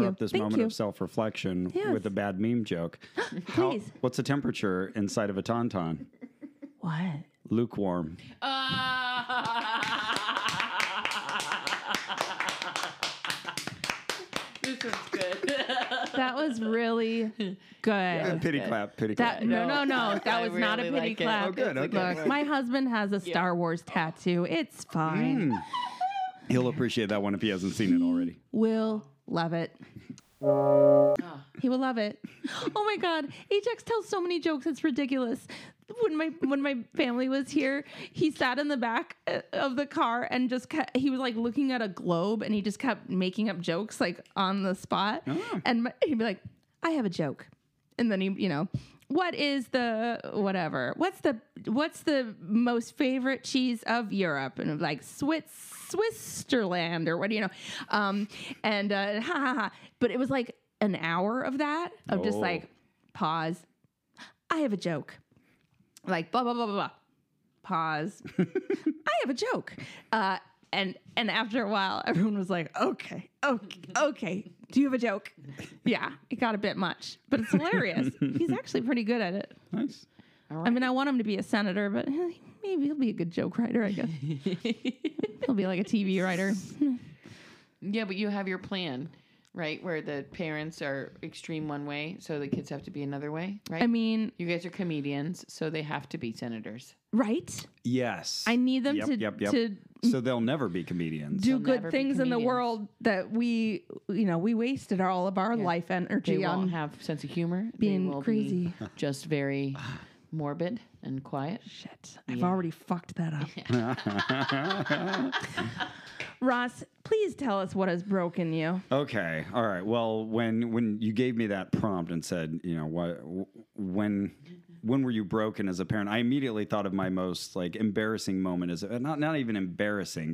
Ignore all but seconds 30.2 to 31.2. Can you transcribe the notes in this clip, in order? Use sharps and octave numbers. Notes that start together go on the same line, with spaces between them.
C#3 D5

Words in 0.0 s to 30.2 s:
interrupt this Thank moment you. of self reflection Yes. with a bad meme joke. How- Please. what's the temperature inside of a tauntaun? What? Lukewarm. this one's good. That was really good. pity clap, pity That clap. no no no I that was not a really pity like it. clap. Oh, good, okay. Look, my husband has a Star Wars tattoo. It's fine. Mm. He'll appreciate that one if he hasn't seen it already. Will love it.